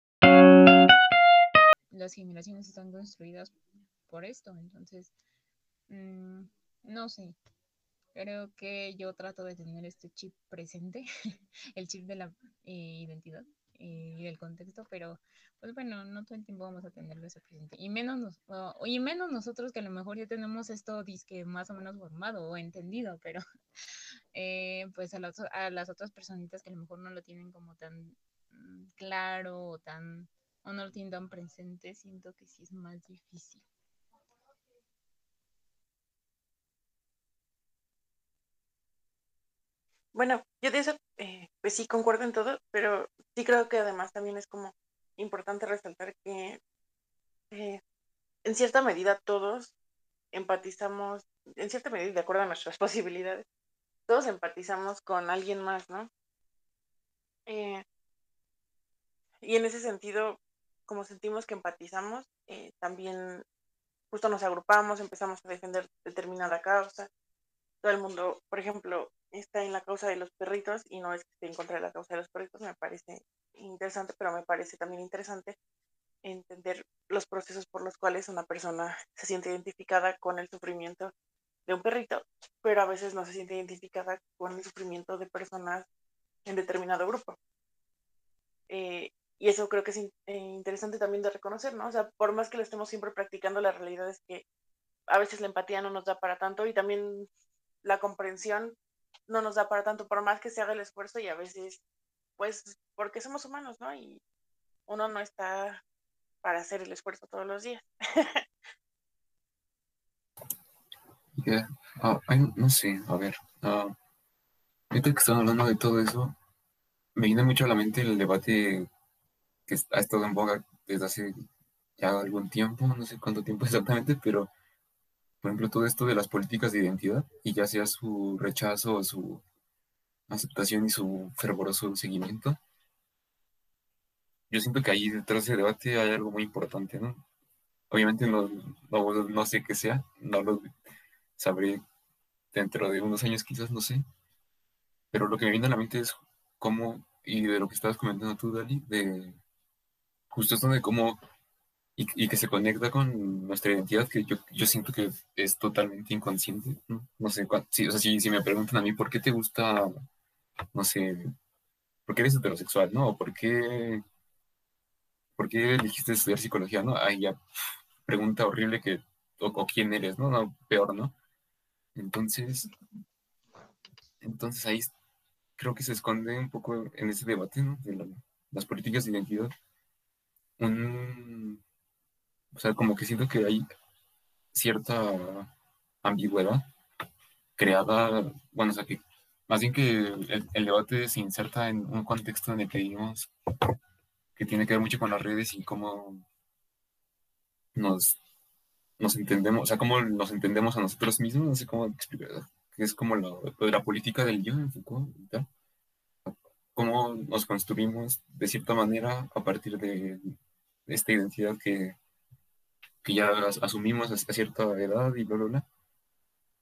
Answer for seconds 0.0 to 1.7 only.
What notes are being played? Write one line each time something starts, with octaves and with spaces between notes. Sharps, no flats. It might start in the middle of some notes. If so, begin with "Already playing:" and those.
F#3 C#4 F5
F5
F#5
F5
D#5